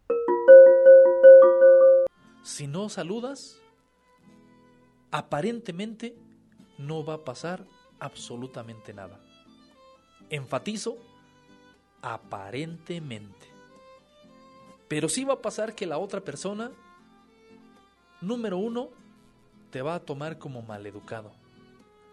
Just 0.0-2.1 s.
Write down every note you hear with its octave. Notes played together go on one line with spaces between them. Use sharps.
A#4
F4
C5
F4
C5
F4
C5
F4 D6
C5
C5 D6